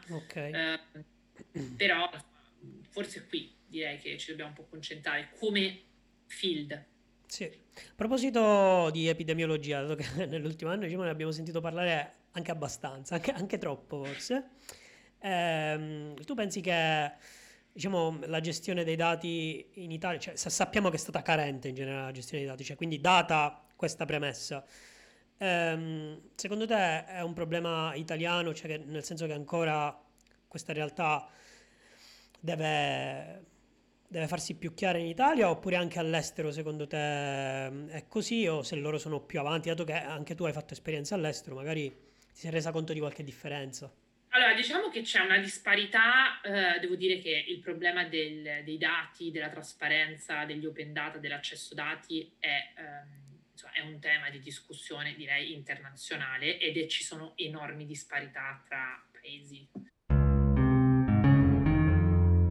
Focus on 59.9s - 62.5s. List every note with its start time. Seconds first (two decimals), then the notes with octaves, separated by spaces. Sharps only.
60.10 C#2
60.57 C3
61.08 G#2
61.24 C#3
61.41 F1
61.66 D#3
61.88 F2